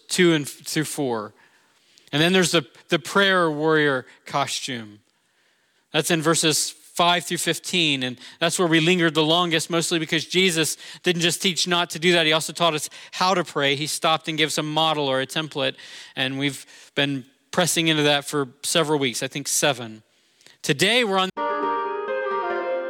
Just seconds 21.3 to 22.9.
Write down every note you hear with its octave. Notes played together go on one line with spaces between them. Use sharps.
D4 A#4
G#4
G4 A#4
G#4
G#4 C5
G#4
G4
A#4
F4
D5
C4 C5